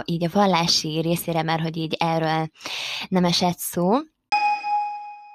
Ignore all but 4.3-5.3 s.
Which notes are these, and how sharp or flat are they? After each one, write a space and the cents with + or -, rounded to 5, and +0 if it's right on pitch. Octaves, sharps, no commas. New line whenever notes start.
G#5 +0